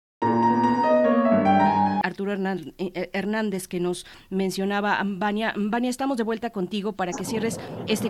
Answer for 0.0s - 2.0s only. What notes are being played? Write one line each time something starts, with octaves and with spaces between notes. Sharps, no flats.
A#2 A#5
A#5
B3
A#5
B3
D#5
A#3 C#5
E5
G2
G5
G2 A#5
G#5
G#5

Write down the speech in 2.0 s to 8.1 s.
Arturo Hernan- eh, Hernández que nos mencionaba Vania. Vania, estamos de vuelta contigo para que cierres este